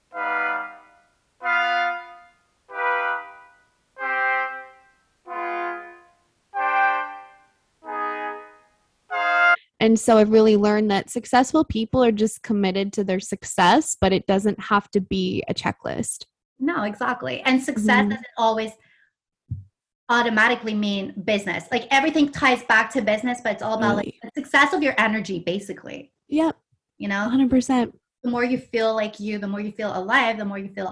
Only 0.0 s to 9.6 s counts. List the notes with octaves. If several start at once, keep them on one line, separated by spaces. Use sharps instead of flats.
G3 B3 D#4 B4 F5
B3 F4 B4 F5
D#4 G4 B4 F5
C4 G4 C5
G#3 B3 F4
D4 G4 C5 G5
B3 D#4 G#4
D#4 G#4 C5 F5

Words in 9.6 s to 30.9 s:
And so I've really learned that successful people are just committed to their success, but it doesn't have to be a checklist. no, exactly. And success Mhm. doesn't always automatically mean business. Like everything ties back to business, but it's all about like the success of your energy, basically. Yep. You know? 100%. the more you feel like you, the more you feel alive, the more you feel